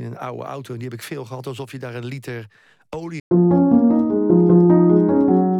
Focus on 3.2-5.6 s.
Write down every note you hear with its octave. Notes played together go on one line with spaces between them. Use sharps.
F3
C#4
A#3
D#4
G#3
F3
F3
D#4
G#3
C#4
F#3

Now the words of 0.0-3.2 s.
een oude auto, en die heb ik veel gehad, alsof je daar een liter olie